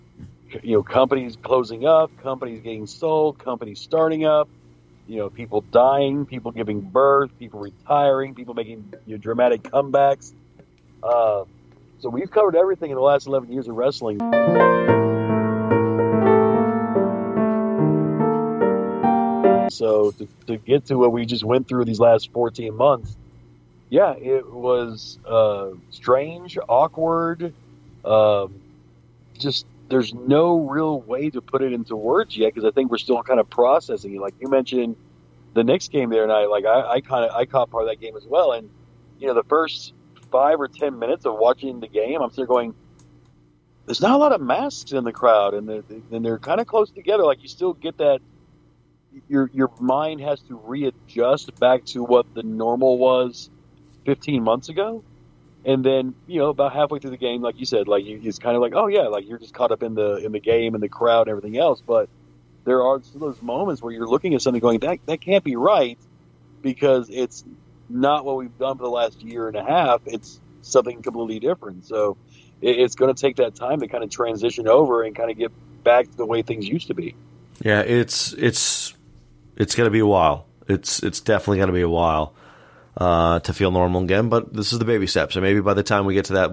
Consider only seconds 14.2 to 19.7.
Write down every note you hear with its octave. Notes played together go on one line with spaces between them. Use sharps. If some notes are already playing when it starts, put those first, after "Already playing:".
Already playing: A#3
D5
F3
A#4
C5
A2 A#4
A3
A2 A#4
A#4
A3
G4
A4
A#3
G3
A3
D#3
A#3 A4
G3 A#4
A#3 G5
G3 F5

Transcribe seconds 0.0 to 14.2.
you know companies closing up, companies getting sold, companies starting up, you know, people dying, people giving birth, people retiring, people making you know, dramatic comebacks. Uh, so we've covered everything in the last 11 years of wrestling.